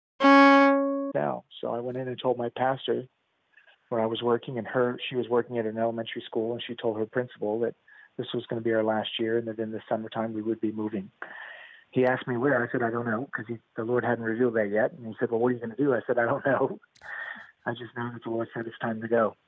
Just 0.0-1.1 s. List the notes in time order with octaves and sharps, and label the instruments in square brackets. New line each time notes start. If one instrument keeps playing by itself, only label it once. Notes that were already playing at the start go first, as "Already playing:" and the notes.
[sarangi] C#4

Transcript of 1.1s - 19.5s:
now. So I went in and told my pastor where I was working, and her, she was working at an elementary school, and she told her principal that this was going to be our last year, and that in the summertime we would be moving. He asked me where. I said I don't know because the Lord hadn't revealed that yet. And he said, "Well, what are you going to do?" I said, "I don't know." I just know that the Lord said it's time to go.